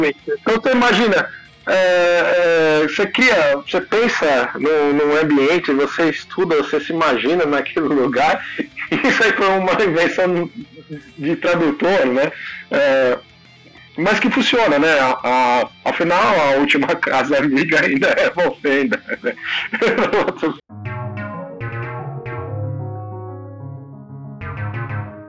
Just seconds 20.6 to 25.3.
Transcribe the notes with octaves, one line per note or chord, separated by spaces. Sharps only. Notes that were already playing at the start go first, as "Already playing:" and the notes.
G#2
G#2 B2
G#2
G#3 C#4
E3 C#4
F#3
A#3
A#2
A#3
A#2
B2 E4
D#3 F#3
C#3
A#3
B2 E4
F#2
G#2 C#3
C#3
F#3
F#4
F#3
C#4
C#4
C#3
C#3
G#3
C#3
G#3
F#2 C#3
G#2 G#3
A#2 C#3
G#2 G#3
D#4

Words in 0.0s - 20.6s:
Então você imagina, é, é, você cria, você pensa no, no ambiente, você estuda, você se imagina naquele lugar, e isso aí foi uma invenção de tradutor, né? É, mas que funciona, né? A, a, afinal, a última casa amiga ainda é Volfenda. Né?